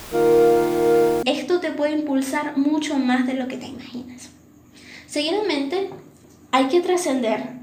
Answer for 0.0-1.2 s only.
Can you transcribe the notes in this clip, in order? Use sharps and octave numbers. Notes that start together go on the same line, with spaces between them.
D#3 A#3 F4 A#4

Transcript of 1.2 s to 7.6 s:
esto te puede impulsar mucho más de lo que te imaginas. Seguidamente, hay que trascender